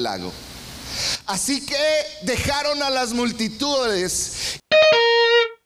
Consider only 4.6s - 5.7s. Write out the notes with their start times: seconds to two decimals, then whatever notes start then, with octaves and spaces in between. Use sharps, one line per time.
4.72 D#5
4.82 D#5
4.93 A#4